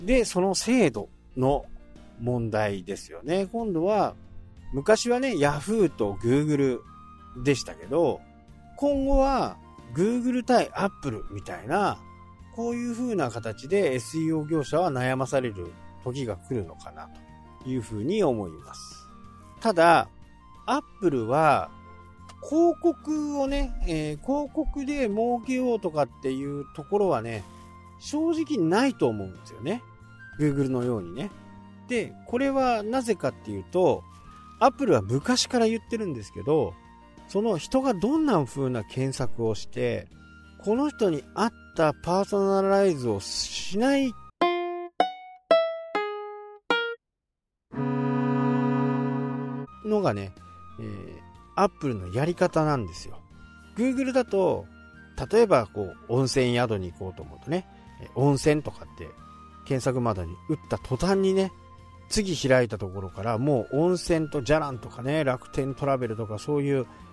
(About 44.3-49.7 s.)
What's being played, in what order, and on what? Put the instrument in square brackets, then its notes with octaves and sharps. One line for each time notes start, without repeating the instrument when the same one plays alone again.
[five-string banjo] F4
F#5
E5
G#4
A#4
[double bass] C#3 B3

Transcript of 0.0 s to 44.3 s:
で、その精度の問題ですよね。今度は、昔はね、Yahoo と Google でしたけど、今後は Google 対 Apple みたいな、こういう風な形で SEO 業者は悩まされる 時が来るのかなというふうに思います。ただ、アップルは広告をね、えー、広告で儲けようとかっていうところはね、正直ないと思うんですよね。Google のようにね。で、これはなぜかっていうと、アップルは昔から言ってるんですけど、その人がどんな風な検索をして、この人に合ったパーソナライズをしない